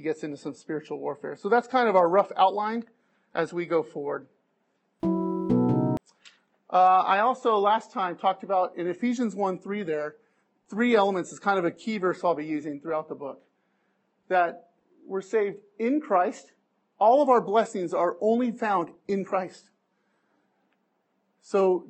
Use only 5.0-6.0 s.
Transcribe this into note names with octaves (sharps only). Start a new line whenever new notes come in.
F#3 E4
B2 F#3 B3 A4
C#3 D#4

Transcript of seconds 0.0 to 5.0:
gets into some spiritual warfare. So that's kind of our rough outline as we go forward.